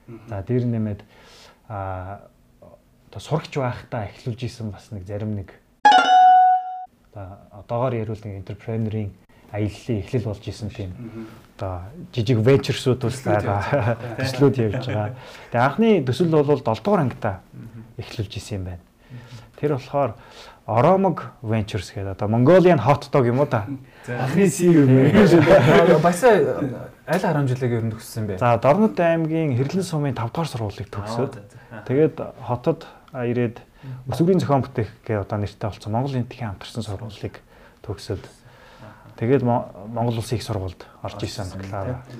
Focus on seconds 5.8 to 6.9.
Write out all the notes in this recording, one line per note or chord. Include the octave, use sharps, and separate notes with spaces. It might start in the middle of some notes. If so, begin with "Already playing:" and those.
G#5
F#5
F5
F#5